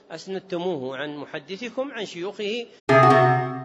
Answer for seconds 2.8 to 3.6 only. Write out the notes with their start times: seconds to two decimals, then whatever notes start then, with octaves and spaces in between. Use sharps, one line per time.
2.89 C3 G#4
3.03 F#4
3.10 C3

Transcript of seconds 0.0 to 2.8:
أسندتموه عن محدثكم عن شيوخه